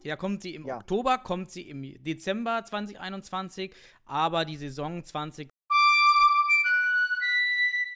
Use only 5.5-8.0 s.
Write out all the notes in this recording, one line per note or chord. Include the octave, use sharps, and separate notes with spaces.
D6
D7
F#6
B6